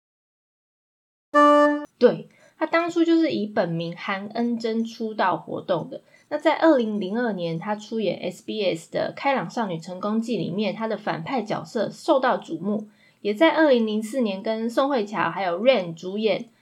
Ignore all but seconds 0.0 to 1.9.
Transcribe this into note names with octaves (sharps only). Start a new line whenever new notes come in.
D4 D5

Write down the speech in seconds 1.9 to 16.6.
对，她当初就是以本名韩恩贞出道活动的。那在二零零二年，她出演 SBS 的《开朗少女成功记》里面，她的反派角色受到瞩目。也在二零零四年跟宋慧乔还有 Rain 主演